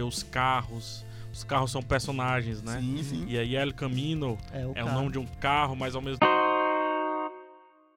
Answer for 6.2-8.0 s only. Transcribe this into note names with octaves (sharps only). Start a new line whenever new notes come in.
D#4 F#4 C5